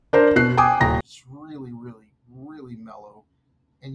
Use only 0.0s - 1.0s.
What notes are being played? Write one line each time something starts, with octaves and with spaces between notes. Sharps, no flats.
D4 A#4 C5
B2 F#6 C7
G5 G#5 D6 D#6
D#1 A#5 A#6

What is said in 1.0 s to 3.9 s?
it's really, really, really mellow. And